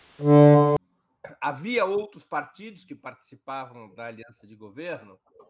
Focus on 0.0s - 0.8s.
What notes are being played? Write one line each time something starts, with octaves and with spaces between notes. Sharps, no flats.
D3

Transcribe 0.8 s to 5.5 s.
Havia outros partidos que participavam da aliança de governo,